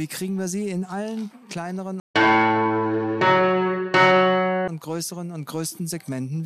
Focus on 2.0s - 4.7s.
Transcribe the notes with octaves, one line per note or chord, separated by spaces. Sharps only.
A2
F#3
F#3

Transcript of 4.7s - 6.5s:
und größeren und größten Segmenten